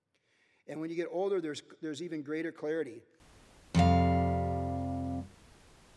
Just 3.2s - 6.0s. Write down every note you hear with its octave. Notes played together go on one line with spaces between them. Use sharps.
F2 C3 G3 F5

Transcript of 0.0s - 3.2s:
And when you get older, there's, there's even greater clarity